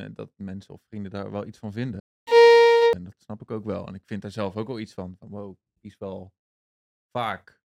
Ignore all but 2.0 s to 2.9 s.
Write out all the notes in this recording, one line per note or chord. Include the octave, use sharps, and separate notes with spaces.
A#4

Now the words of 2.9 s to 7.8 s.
En dat snap ik ook wel. En ik vind daar zelf ook wel iets van. Van wow, ik kies wel vaak,